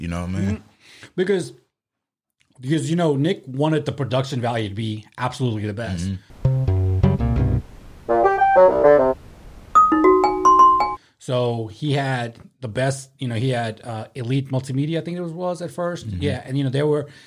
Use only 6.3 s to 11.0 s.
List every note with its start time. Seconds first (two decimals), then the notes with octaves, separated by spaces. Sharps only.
6.45 C3
6.68 F#2
7.03 F#2 C#3 F#3 G3
7.19 C2 A#2
7.36 C2 G2 B2
8.08 A#2
8.24 G4
8.38 G5
8.56 F#3
8.68 C2
8.84 D3
8.98 C3
9.75 D#6
9.92 D#4
10.04 F#4
10.24 G#5
10.45 C6
10.59 C6
10.80 G#5